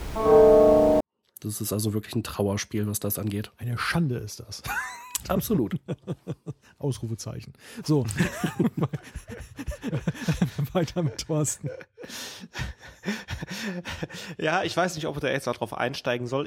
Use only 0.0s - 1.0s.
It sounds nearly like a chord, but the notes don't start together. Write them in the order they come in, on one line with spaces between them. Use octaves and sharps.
A3 G2 D#3 B2